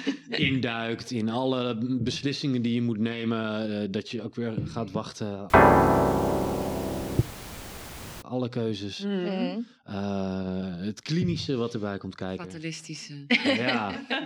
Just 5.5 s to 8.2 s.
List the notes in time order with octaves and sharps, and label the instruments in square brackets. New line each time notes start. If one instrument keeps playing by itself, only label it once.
[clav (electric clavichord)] C2 F#2 E3 G3 A3 G#4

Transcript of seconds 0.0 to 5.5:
induikt, in alle beslissingen die je moet nemen, eh, dat je ook weer gaat wachten,